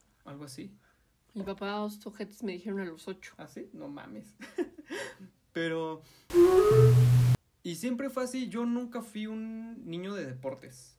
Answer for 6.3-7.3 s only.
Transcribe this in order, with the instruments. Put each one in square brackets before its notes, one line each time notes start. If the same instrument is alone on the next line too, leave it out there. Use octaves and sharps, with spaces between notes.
[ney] F4
F#4
G#4
[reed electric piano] B2 [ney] A4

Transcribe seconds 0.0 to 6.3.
algo así. Mi papá, los ojetes me dijeron a los 8. ¿Ah, sí? No mames. Pero,